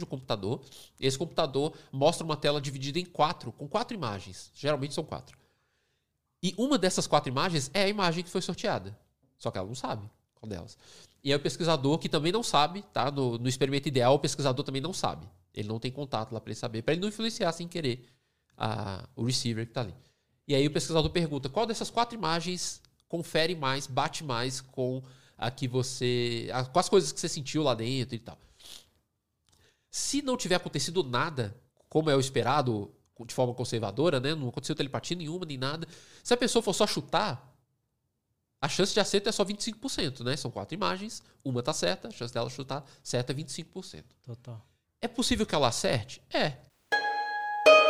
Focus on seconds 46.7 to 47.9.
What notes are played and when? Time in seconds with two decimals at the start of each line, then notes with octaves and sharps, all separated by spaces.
46.92 G#5
47.66 D#5